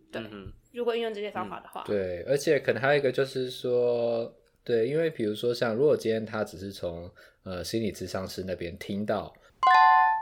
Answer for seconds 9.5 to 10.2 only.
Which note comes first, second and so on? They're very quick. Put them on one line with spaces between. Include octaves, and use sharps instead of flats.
C6 F#5 A6 A5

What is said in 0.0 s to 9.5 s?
对，嗯、如果运用这些方法的话，嗯，对，而且可能还有一个就是说，对，因为比如说像如果今天他只是从呃心理咨商师那边听到，